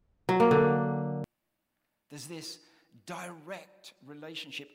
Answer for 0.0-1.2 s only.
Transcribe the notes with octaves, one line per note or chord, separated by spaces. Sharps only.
F#3
A#3
D3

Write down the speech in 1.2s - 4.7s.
There's this direct relationship.